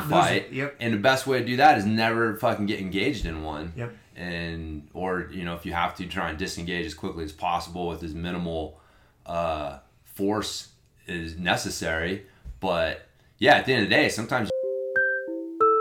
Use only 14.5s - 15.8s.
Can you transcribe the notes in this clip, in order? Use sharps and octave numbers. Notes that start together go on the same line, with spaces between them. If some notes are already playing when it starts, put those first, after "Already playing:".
Already playing: C5
G4
C5 G6
E4
A4 E6